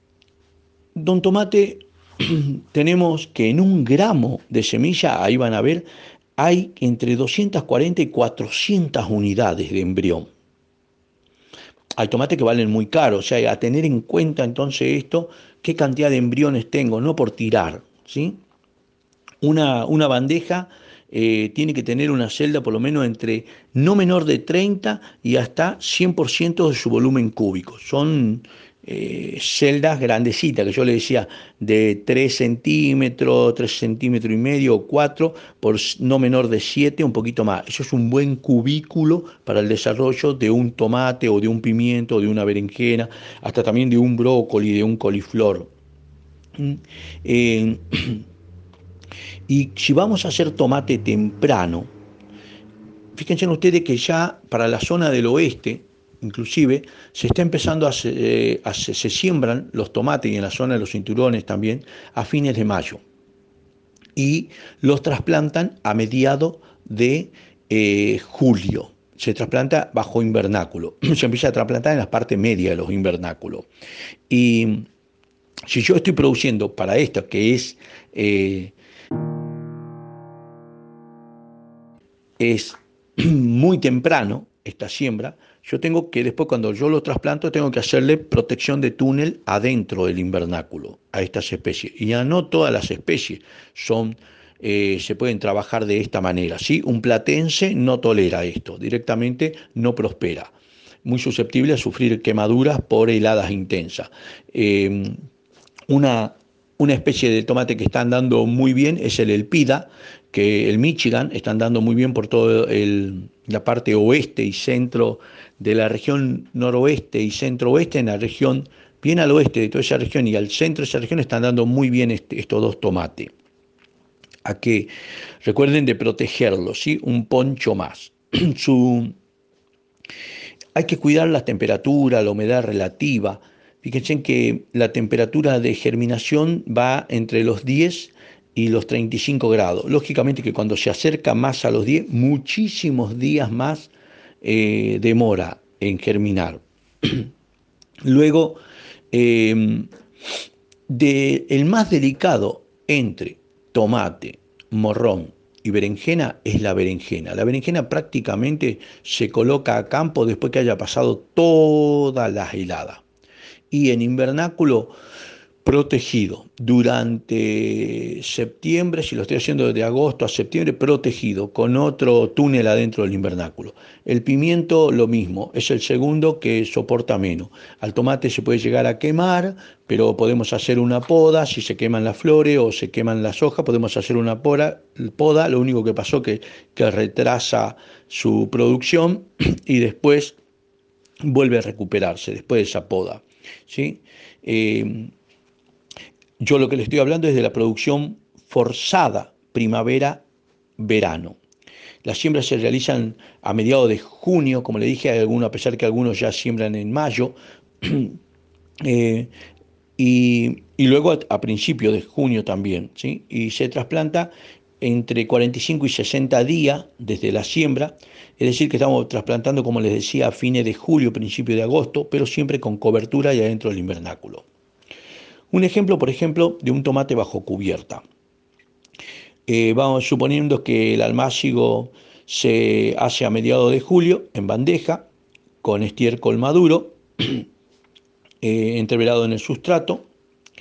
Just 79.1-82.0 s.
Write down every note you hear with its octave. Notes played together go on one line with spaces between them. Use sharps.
A#2 D#3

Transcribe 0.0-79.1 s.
don Tomate tenemos que en un gramo de semilla, ahí van a ver, hay entre 240 y 400 unidades de embrión. Hay tomates que valen muy caro, o sea, a tener en cuenta entonces esto, qué cantidad de embriones tengo, no por tirar, ¿sí? Una, una bandeja eh, tiene que tener una celda por lo menos entre no menor de 30 y hasta 100% de su volumen cúbico. Son eh, celdas grandecitas, que yo le decía de 3 centímetros, 3 centímetros y medio o 4, por no menor de 7, un poquito más. Eso es un buen cubículo para el desarrollo de un tomate o de un pimiento, o de una berenjena, hasta también de un brócoli, de un coliflor. ¿Mm? Eh, y si vamos a hacer tomate temprano, fíjense ustedes que ya para la zona del oeste, inclusive se está empezando a, eh, se siembran los tomates y en la zona de los cinturones también a fines de mayo y los trasplantan a mediados de eh, julio. Se trasplanta bajo invernáculo. Se empieza a trasplantar en la parte media de los invernáculos. Y si yo estoy produciendo para esto, que es, eh,